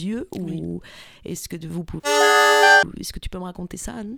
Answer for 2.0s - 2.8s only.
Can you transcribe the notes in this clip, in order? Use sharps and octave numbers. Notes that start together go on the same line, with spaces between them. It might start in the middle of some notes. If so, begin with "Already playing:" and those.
D4 G#4
F#5 G#6
G5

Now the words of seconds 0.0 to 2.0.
yeux. Ou est-ce que vous,